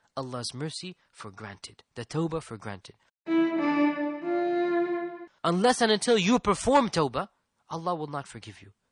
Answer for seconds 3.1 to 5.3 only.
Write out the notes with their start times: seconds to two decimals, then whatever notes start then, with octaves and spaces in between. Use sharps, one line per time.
3.28 E4
3.60 D4
4.23 F4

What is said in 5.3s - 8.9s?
Unless and until you perform tawbah, Allah will not forgive you.